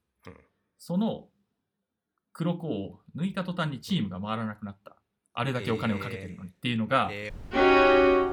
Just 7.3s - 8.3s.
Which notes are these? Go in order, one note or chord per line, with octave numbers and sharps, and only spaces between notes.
C#4 D#4 F#4 G4